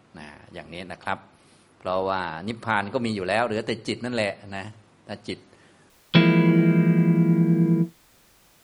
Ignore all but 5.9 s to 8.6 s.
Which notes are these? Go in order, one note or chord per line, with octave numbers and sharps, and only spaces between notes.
E3 F3 G#3 A#3 E4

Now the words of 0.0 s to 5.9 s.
นะอย่างนี้นะครับเพราะว่านิพพานก็มีอยู่แล้วเหลือแต่จิตนั่นแหละนะถ้าจิต